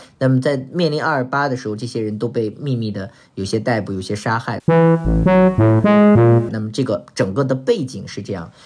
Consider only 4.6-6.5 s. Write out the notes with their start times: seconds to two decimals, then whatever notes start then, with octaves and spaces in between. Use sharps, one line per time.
4.68 E3
5.05 A1
5.26 F#3
5.58 A2
5.84 G#3
6.15 A#2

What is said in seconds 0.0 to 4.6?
那么在面临二二八的时候，这些人都被秘密的有些逮捕，有些杀害。